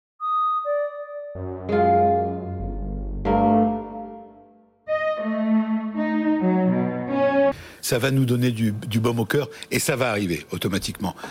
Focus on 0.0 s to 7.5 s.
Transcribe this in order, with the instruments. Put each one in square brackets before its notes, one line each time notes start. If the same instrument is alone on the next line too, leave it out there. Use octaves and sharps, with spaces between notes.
[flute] D#6
D5
[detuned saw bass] F#2
[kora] G#3 F4
[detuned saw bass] G1
[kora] G2 A#3 [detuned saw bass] A3
[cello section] D#5
A3
D#4
F#3
B2
C#4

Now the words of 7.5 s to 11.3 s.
Ça va nous donner du, du baume au cœur et ça va arriver automatiquement.